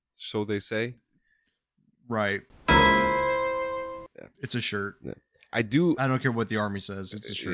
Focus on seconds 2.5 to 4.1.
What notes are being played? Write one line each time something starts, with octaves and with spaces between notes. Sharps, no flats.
C#2 A#3 E4 C5 D#7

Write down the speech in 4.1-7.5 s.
Yeah. It's a shirt. I do I don't care what the army says. It's a shirt.